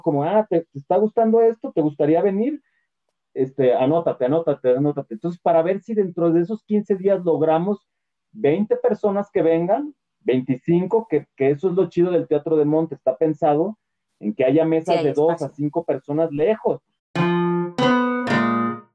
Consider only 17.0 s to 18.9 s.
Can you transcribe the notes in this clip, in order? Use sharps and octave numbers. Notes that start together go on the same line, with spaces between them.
F3
B3 C5
A#2 G#3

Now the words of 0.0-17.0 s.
Como, ah, ¿te, está gustando esto? ¿Te gustaría venir? Este, anótate, anótate, anótate. Entonces, para ver si dentro de esos 15 días logramos 20 personas que vengan, 25, que, que eso es lo chido del Teatro de Monte, está pensado en que haya mesas de dos a cinco personas lejos,